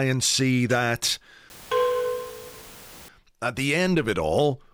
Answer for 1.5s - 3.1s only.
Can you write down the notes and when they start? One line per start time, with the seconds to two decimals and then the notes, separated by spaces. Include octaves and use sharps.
1.71 A4 B4 C6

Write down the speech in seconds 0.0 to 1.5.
and see that